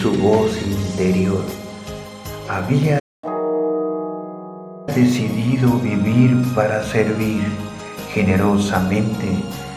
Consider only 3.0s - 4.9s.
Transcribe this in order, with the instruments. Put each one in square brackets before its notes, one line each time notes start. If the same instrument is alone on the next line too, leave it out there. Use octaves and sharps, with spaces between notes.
[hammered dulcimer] D#3 E3 F#3 G#4